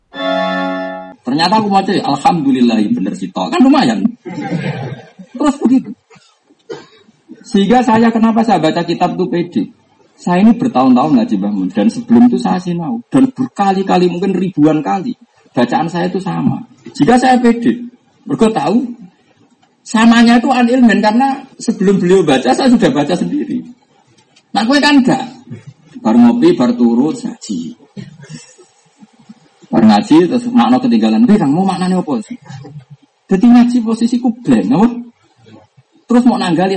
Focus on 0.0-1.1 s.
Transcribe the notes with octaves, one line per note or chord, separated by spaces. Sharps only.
F#3 C#4 E5 F5 A6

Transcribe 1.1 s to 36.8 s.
Ternyata aku mau Alhamdulillah bener sih kan lumayan. Terus begitu. Sehingga saya kenapa saya baca kitab itu pede. Saya ini bertahun-tahun ngaji bangun dan sebelum itu saya sinau dan berkali-kali mungkin ribuan kali bacaan saya itu sama. Jika saya pede, mereka tahu samanya itu anilmen karena sebelum beliau baca saya sudah baca sendiri. Nah gue kan enggak. Bar ngopi, bar turut, saji. Bar ngaji terus makna ketinggalan. Dia mau maknanya apa sih? Jadi ngaji posisiku blank, apa? Terus mau nanggali